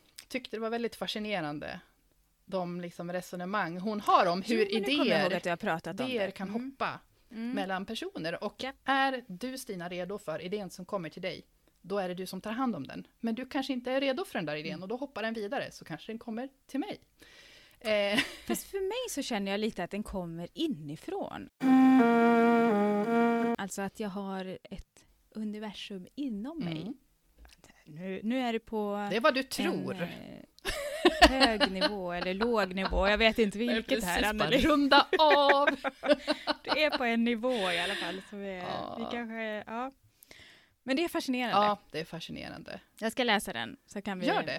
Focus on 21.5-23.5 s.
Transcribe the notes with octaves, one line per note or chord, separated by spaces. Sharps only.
C4
A#3
G#3
A#3